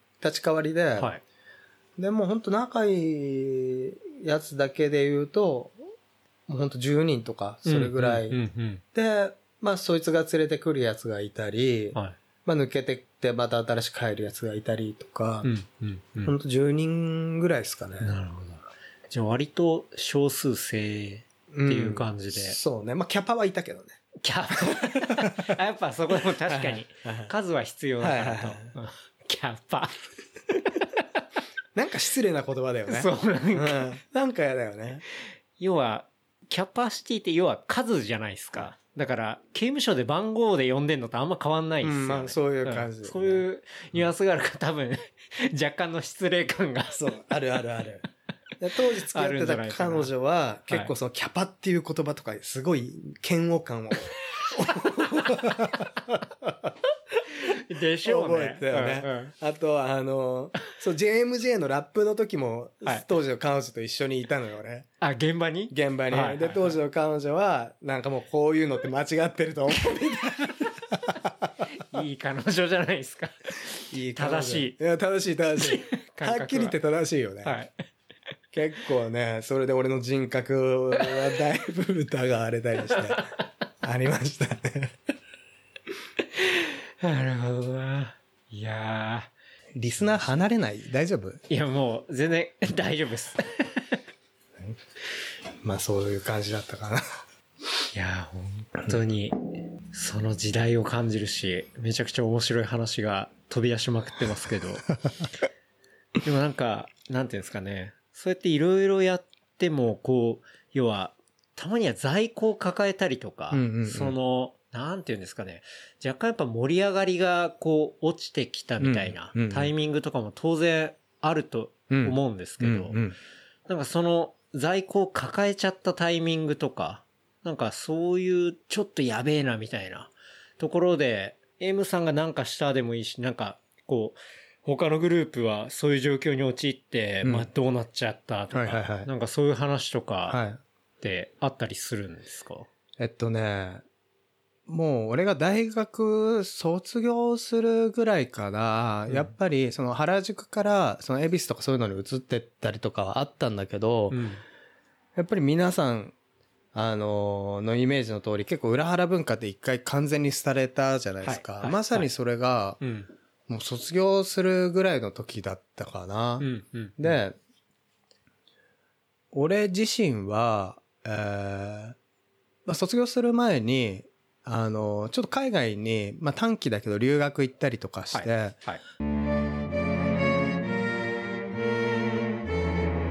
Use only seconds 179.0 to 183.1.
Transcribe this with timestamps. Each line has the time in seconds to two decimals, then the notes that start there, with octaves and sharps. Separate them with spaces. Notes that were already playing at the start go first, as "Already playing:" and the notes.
Already playing: D2 D3 A3
179.25 D5
179.70 F2 C#3 F3 A3 D5
180.17 C#5
180.63 A#2 G3 A#4
181.54 A#2 A3 A#4
182.46 E2 C#3 F3 A4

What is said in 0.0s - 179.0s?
立ち替わりで、はい。でも本当仲いいやつだけで言うと、もう本当10人とか、それぐらい。うん、うん、で、まあそいつが連れてくるやつがいたり、うん。はい。まあ抜けてってまた新しく帰るやつがいたりとか、うん、うん、うん。ほんと10人ぐらいですかね。なるほど。じゃあ割と少数制っていう感じで。そうね。まあキャパはいたけどね。キャあやっぱそこでも確かに数は必要だからと。はいはいうんキャパ。なんか失礼な言葉だよね。そうなんかうん。なんか嫌だよね。要は、キャパシティって要は数じゃないですか。だから、刑務所で番号で呼んでんのとあんま変わんないですよね。うんまあそういう感じねそういうニュアンスがあるから多分、若干の失礼感が。そう、あるあるある。で当時付き合あってた彼女は、結構そのキャパっていう言葉とか、すごい嫌悪感をでしょうね。覚えてたよね。あと、あの、そう、JMJ のラップの時もはい、当時の彼女と一緒にいたのよね。あ、現場に？現場に。はいはいはいで、当時の彼女は、なんかもうこういうのって間違ってると思う。いい彼女じゃないですか。いい彼女正しいいや、正しい正しい。はっきり言って正しいよね。はい。結構ね、それで俺の人格はだいぶ疑われたりして、ありましたね。なるほどな。いやリスナー離れない？大丈夫？ー。いや、もう、全然大丈夫です。まあそういう感じだったかな。いやー、本当に、その時代を感じるし、めちゃくちゃ面白い話が飛び出しまくってますけど。でもなんか、なんていうんですかね。そうやっていろいろやっても、こう、要は、たまには在庫を抱えたりとか、うんうんうん。その、なんていうんですかね。若干やっぱ盛り上がりが、こう、落ちてきたみたいなうんうんうんタイミングとかも当然あると思うんですけど、うんうんなんかその在庫を抱えちゃったタイミングとか、なんかそういうちょっとやべえなみたいな ところで、M さんがなんかしたでもいいし、なんか こう、他のグループはそういう状況に陥って、うんまあどうなっちゃったとか、はいはいはいなんかそういう話とかはい。ってあったりするんですか、えっとね、もう俺が大学卒業するぐらいから、うんやっぱりその原宿からその恵比寿とかそういうのに移ってったりとかはあったんだけど、うん。やっぱり皆さん、あののイメージの通り結構裏腹文化って一回完全に廃れたじゃないですか。はいはいまさにそれが、うん。もう卒業するぐらいの時だったかな。うん。うん。で、俺自身は、えーまあ、卒業する前に、あの、ちょっと海外に、まあ、短期だけど留学行ったりとかして、はい。